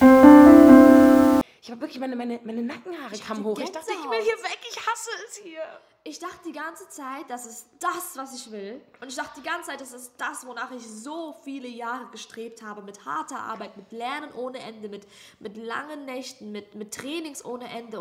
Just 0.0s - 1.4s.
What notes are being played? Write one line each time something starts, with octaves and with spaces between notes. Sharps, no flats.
C4
D4
E4
C4